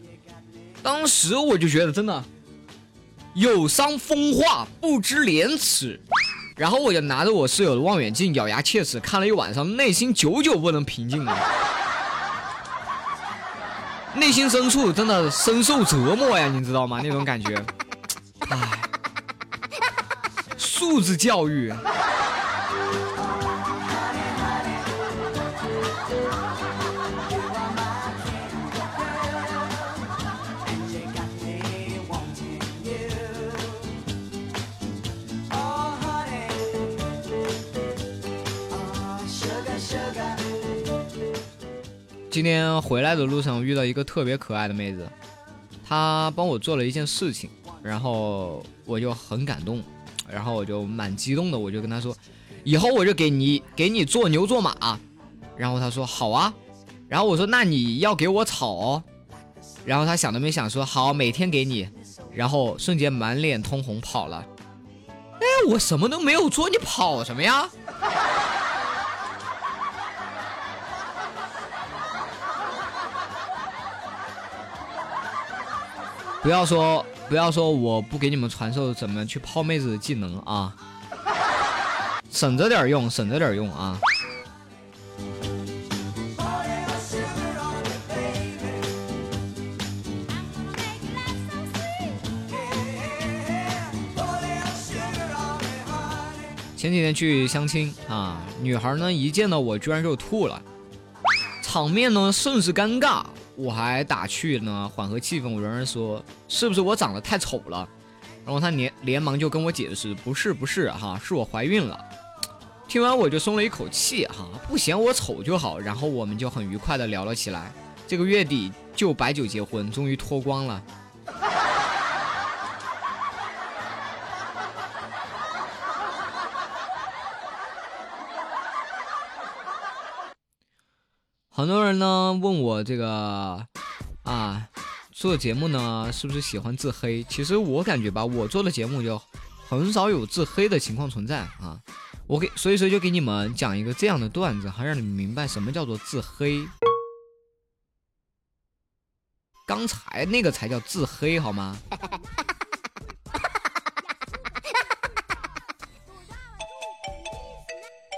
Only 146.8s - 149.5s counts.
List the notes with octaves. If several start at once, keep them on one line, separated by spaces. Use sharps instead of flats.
A#4 C#6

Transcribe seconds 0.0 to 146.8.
当时我就觉得真的有伤风化，不知廉耻。然后我就拿着我室友的望远镜，咬牙切齿看了一晚上，内心久久不能平静啊！内心深处真的深受折磨呀，你知道吗？那种感觉，唉，素质教育。今天回来的路上遇到一个特别可爱的妹子，她帮我做了一件事情，然后我就很感动，然后我就蛮激动的，我就跟她说，以后我就给你给你做牛做马，然后她说好啊，然后我说那你要给我草哦，然后她想都没想说好，每天给你，然后瞬间满脸通红跑了，哎，我什么都没有做，你跑什么呀？不要说，不要说，我不给你们传授怎么去泡妹子的技能啊，省着点用，省着点用啊。前几天去相亲啊，女孩呢一见到我居然就吐了，场面呢甚是尴尬。我还打趣呢，缓和气氛。我仍然说，是不是我长得太丑了？然后他连连忙就跟我解释，不是不是哈，是我怀孕了。听完我就松了一口气哈，不嫌我丑就好。然后我们就很愉快的聊了起来。这个月底就白酒结婚，终于脱光了。很多人呢问我这个啊，做节目呢是不是喜欢自黑？其实我感觉吧，我做的节目就很少有自黑的情况存在啊。我给所以说就给你们讲一个这样的段子，还让你们明白什么叫做自黑。